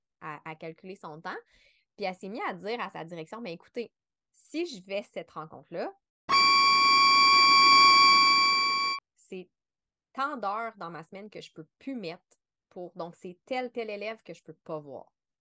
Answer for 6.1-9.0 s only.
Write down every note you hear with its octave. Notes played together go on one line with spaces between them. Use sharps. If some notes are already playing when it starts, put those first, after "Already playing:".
C#6 D7